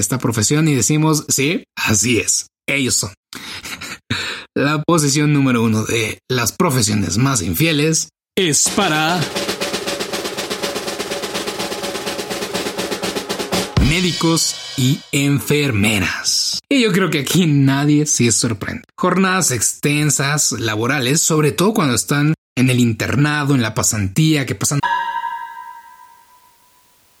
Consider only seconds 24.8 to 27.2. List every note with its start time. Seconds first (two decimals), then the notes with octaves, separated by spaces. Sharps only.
24.83 A#5 B5 G6 G#6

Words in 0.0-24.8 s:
esta profesión y decimos, sí, así es, ellos son. la posición número uno de las profesiones más infieles es para médicos y enfermeras. Y yo creo que aquí nadie se sorprende. Jornadas extensas, laborales, sobre todo cuando están en el internado, en la pasantía, que pasan